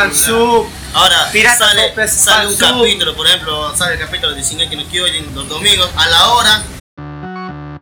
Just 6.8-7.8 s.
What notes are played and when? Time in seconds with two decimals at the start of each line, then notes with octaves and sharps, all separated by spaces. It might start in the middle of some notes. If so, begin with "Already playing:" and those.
6.98 D2
7.23 F#3
7.36 C#6
7.49 D2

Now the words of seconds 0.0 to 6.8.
fansub. Ahora Pirata sale, Copes, sale un Fansub. capítulo, por ejemplo, sale el capítulo de Shingeki no Kyojin los domingos a la hora,